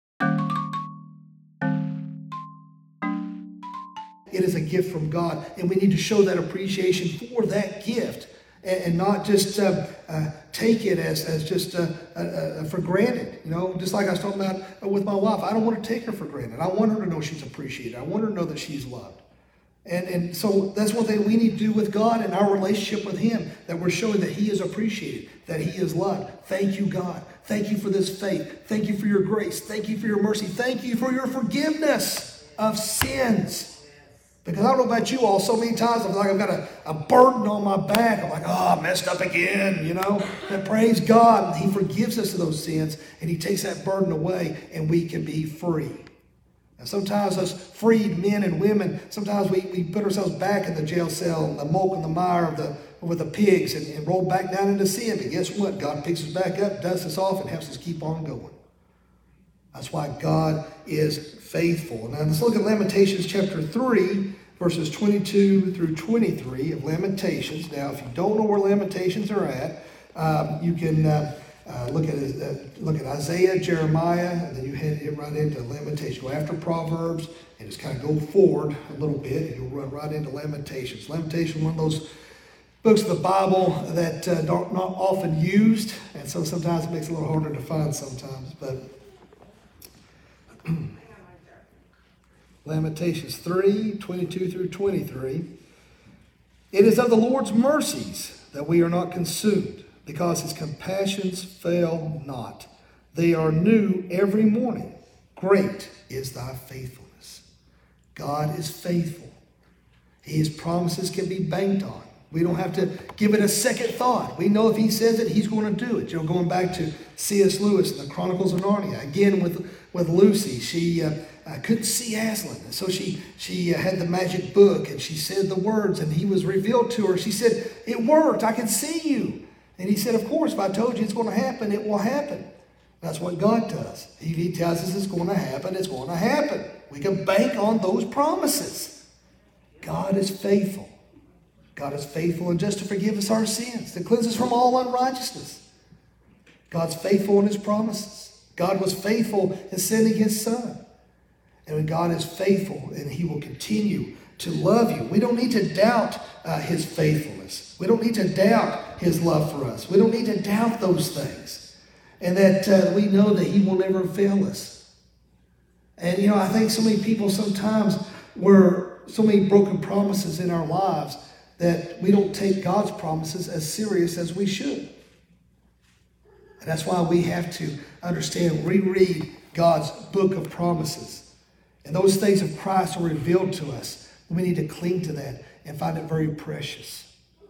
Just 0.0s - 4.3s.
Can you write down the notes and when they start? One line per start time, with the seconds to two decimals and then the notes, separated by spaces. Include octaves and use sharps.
0.20 D#3 G3 A#3 C#4 D6
0.38 C#6
0.50 D6
0.56 C#6
0.73 C#6
1.61 D#3 G3 C4
2.32 C6
3.02 F#3 A3 D4
3.63 B5
3.74 C6
3.97 A5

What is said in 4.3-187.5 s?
It is a gift from God. And we need to show that appreciation for that gift and, and not just uh, uh, take it as, as just uh, uh, uh, for granted. You know, just like I was talking about with my wife, I don't want to take her for granted. I want her to know she's appreciated. I want her to know that she's loved. And, and so that's one thing we need to do with God and our relationship with Him, that we're showing that He is appreciated, that He is loved. Thank you, God. Thank you for this faith. Thank you for your grace. Thank you for your mercy. Thank you for your forgiveness of sins. Because I don't know about you all, so many times I feel like I've got a, a burden on my back. I'm like, oh, I messed up again, you know? And praise God, He forgives us of those sins, and He takes that burden away, and we can be free. And sometimes us freed men and women, sometimes we, we put ourselves back in the jail cell, in the muck and the mire of the with the pigs and, and roll back down into sin. But guess what? God picks us back up, dusts us off, and helps us keep on going. That's why God is faithful. Now let's look at Lamentations chapter 3, verses 22 through 23 of Lamentations. Now, if you don't know where Lamentations are at, Um, you can uh, uh, look at uh, look at Isaiah, Jeremiah, and then you head right into Lamentations. After Proverbs and just kind of go forward a little bit, and you'll run right into Lamentations. Lamentation, one of those books of the Bible that uh, not often used, and so sometimes it makes it a little harder to find sometimes. But Lamentations 3, 22 through 23. It is of the Lord's mercies that we are not consumed, because his compassions fail not. They are new every morning. Great is thy faithfulness. God is faithful. His promises can be banked on. We don't have to give it a second thought. We know if he says it, he's going to do it. You know, going back to C.S. Lewis and the Chronicles of Narnia, again with, with Lucy, she uh, uh, couldn't see Aslan. And so she, she uh, had the magic book and she said the words and he was revealed to her. She said, It worked. I can see you. And he said, Of course, if I told you it's going to happen, it will happen. That's what God does. If he tells us it's going to happen, it's going to happen. We can bank on those promises. God is faithful. God is faithful and just to forgive us our sins, to cleanse us from all unrighteousness. God's faithful in his promises. God was faithful in sending his son. And God is faithful and he will continue to love you, we don't need to doubt uh, his faithfulness. We don't need to doubt his love for us. We don't need to doubt those things. And that uh, we know that he will never fail us. And, you know, I think so many people sometimes were so many broken promises in our lives that we don't take God's promises as serious as we should. And that's why we have to understand, reread God's book of promises. And those things of Christ are revealed to us. We need to cling to that and find it very precious.